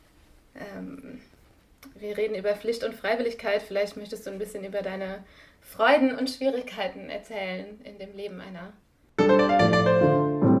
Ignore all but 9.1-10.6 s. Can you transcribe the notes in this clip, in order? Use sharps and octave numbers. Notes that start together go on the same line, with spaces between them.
G3 D4 G4 A4
C5
D5
F5
A2 F3 A3 F4 D5
D5
C5
D3 A3 F4
A2 G3 C4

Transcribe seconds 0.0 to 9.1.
Ähm, wir reden über Pflicht und Freiwilligkeit. Vielleicht möchtest du ein bisschen über deine Freuden und Schwierigkeiten erzählen in dem Leben einer